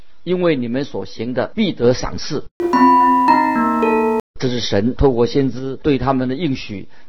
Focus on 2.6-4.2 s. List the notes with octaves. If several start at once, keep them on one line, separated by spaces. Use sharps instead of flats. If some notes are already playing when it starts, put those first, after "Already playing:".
Already playing: F4
C4 B5
C4
D#4 A#5
A#3
A4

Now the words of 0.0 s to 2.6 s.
因为你们所行的必得赏赐。